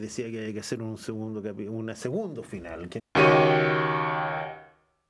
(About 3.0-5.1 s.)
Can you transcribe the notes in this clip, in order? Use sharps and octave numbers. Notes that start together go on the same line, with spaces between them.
C#2 D#3 F#4 G4 C#5 D#7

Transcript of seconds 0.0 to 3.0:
decía que hay que hacer un segundo una segundo final, que